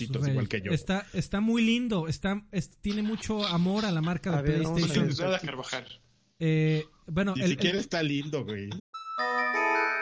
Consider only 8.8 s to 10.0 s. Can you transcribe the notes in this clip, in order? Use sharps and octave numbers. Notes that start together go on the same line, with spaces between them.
E6
B3 D#5 D#6 A6 A#6
A6 A#6 D7
E4 G#4 A4 A#6 C#7 D#7
F#6 G6 C#7